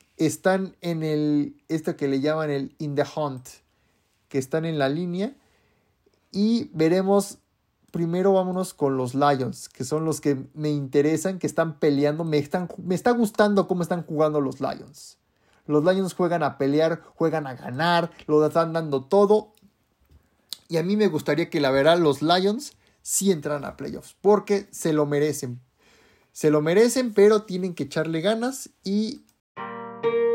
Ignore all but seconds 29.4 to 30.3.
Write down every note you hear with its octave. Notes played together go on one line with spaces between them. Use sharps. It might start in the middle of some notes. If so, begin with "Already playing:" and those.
A#2 G3 A#3
A#3 A#4